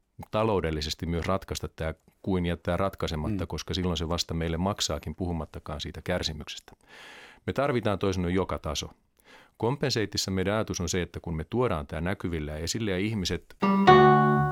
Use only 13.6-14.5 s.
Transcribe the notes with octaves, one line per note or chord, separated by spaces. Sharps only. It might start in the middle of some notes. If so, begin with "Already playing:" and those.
G3
D2 F#4